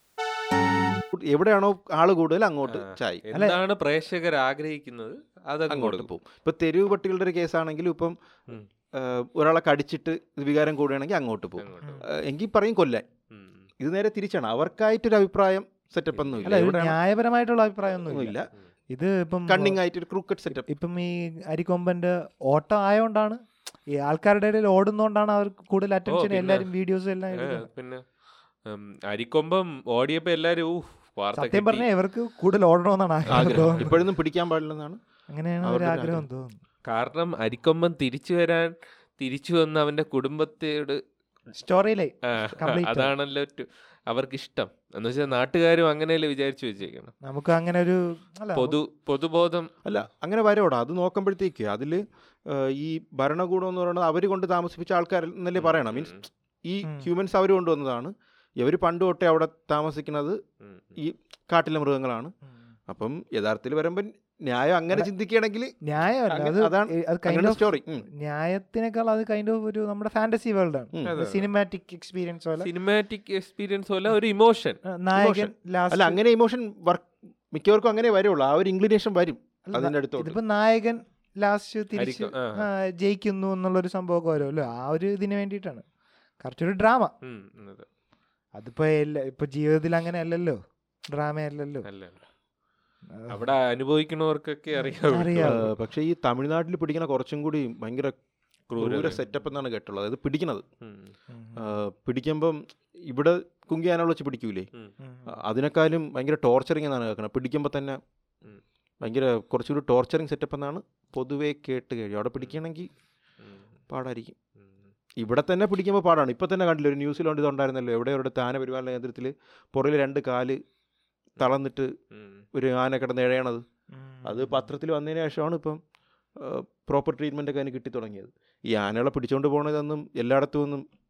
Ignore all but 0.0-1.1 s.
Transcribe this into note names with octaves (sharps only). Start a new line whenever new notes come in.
A4 F#5
G#2 F#3 G3 C#4 G5 A#5